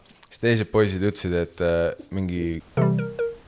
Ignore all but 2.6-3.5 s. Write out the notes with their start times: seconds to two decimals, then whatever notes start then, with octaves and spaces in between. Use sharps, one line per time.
2.77 C3 E3 G3 A4
2.98 A#4
3.19 A#4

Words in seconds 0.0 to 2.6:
siis teised poisid ütlesid, et äh, mingi